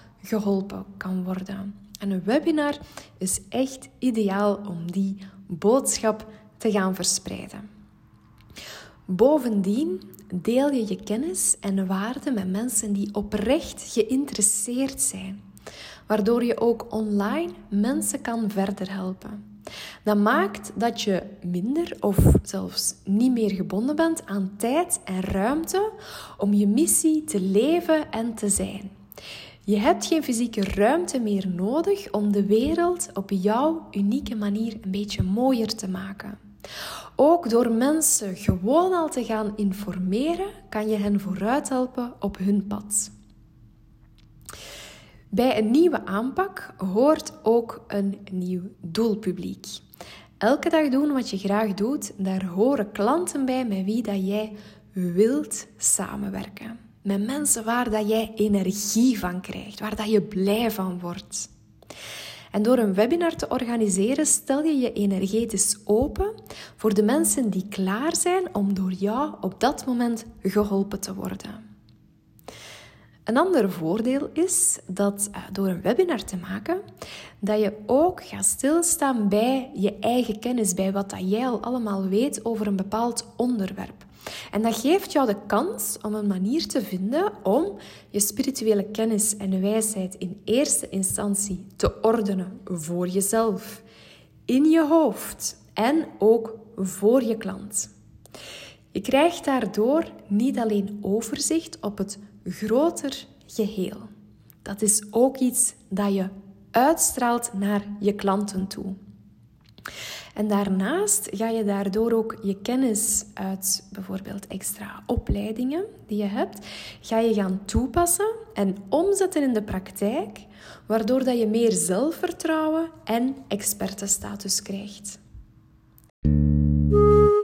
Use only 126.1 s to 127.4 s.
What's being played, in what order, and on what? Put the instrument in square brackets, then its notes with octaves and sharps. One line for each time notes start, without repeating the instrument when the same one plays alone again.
[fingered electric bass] D2
[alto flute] G#4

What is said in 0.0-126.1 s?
geholpen kan worden. En een webinar is echt ideaal om die boodschap te gaan verspreiden. Bovendien deel je je kennis en waarden met mensen die oprecht geïnteresseerd zijn waardoor je ook online mensen kan verder helpen. Dat maakt dat je minder of zelfs niet meer gebonden bent aan tijd en ruimte om je missie te leven en te zijn. Je hebt geen fysieke ruimte meer nodig om de wereld op jouw unieke manier een beetje mooier te maken. Ook door mensen gewoon al te gaan informeren, kan je hen vooruit helpen op hun pad. Bij een nieuwe aanpak hoort ook een nieuw doelpubliek. Elke dag doen wat je graag doet, daar horen klanten bij met wie dat jij wilt samenwerken. Met mensen waar dat jij energie van krijgt, waar dat je blij van wordt. En door een webinar te organiseren, stel je je energetisch open voor de mensen die klaar zijn om door jou op dat moment geholpen te worden. Een ander voordeel is dat eh, door een webinar te maken, dat je ook gaat stilstaan bij je eigen kennis, bij wat dat jij al allemaal weet over een bepaald onderwerp. En dat geeft jou de kans om een manier te vinden om je spirituele kennis en wijsheid in eerste instantie te ordenen voor jezelf, in je hoofd en ook voor je klant. Je krijgt daardoor niet alleen overzicht op het groter geheel. Dat is ook iets dat je uitstraalt naar je klanten toe. En daarnaast ga je daardoor ook je kennis uit bijvoorbeeld extra opleidingen die je hebt, ga je gaan toepassen en omzetten in de praktijk, waardoor dat je meer zelfvertrouwen en expertenstatus krijgt.